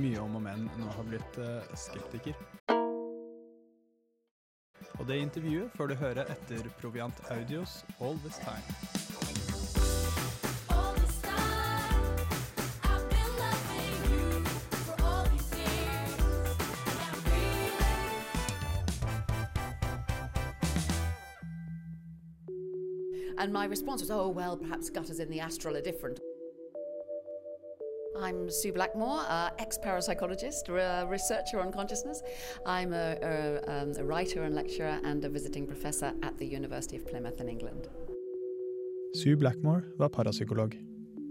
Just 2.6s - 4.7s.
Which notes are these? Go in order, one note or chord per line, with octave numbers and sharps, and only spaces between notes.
A#3 E4 A#4